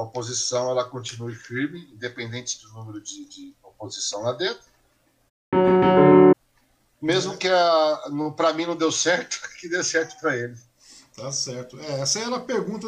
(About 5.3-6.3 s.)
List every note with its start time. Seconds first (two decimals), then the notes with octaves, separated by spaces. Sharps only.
5.53 F#3
5.67 F#3
5.82 F#3
5.97 D3
6.12 F#3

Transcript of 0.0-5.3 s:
oposição ela continue firme, independente do número de, de oposição lá dentro.